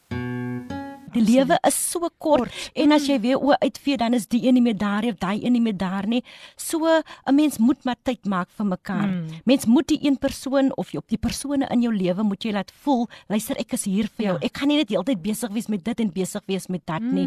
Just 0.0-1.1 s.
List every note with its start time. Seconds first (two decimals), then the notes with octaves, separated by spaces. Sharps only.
0.11 B2
0.70 C#4